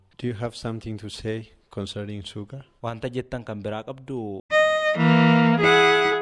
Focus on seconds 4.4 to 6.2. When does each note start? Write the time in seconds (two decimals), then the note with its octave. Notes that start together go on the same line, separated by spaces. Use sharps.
4.51 D#5
4.97 E3 A#3
5.60 E4 G#4 F#5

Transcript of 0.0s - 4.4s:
Do you have something to say concerning sugar? Wanta jettan kan biraa qabdu